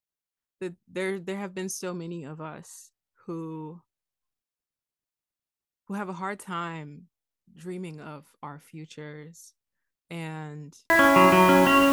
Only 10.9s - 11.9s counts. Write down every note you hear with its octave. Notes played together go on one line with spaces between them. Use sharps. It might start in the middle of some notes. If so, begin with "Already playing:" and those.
Already playing: E4
C#4
F#3
F#3
C#4
C#4